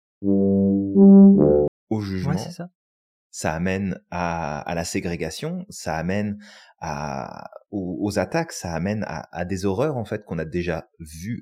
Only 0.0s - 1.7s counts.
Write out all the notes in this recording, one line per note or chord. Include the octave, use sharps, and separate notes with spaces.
G2
G3
D2